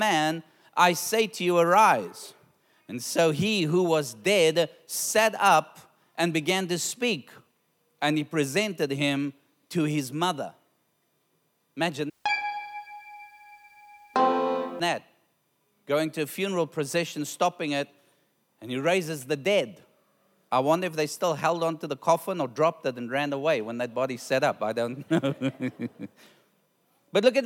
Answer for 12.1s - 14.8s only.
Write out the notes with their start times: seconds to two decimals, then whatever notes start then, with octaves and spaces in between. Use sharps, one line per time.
12.25 G#5 D7
14.16 F3 A3 B3 C4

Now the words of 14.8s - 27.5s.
that. Going to a funeral procession, stopping it, and he raises the dead. I wonder if they still held on to the coffin or dropped it and ran away when that body set up. I don't know. but look at